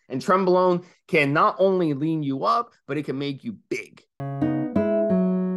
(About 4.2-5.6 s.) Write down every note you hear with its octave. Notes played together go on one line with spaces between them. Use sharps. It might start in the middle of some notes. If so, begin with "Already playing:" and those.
Already playing: C#3
B3 D#4
G#3 E4
F#3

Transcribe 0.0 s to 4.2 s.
And Trenbolone can not only lean you up, but it can make you big.